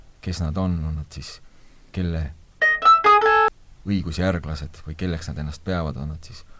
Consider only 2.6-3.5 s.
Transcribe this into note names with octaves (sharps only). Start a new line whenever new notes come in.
D#5
E5 E6
G#4 D#6
A4 G#5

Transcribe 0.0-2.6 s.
kes nad on, on nad siis kelle